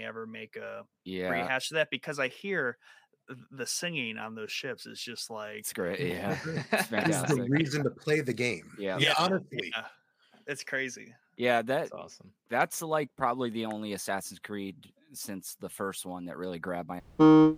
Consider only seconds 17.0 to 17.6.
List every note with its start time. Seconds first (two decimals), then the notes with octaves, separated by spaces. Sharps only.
17.20 D#3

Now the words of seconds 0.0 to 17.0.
ever make a yeah, rehash of that because I hear the singing on those ships is just like it's great. Yeah, it's the reason to play the game. Yeah. yeah honestly. yeah, it's crazy. Yeah, that That's awesome. that's like probably the only Assassin's Creed since the first one that really grabbed my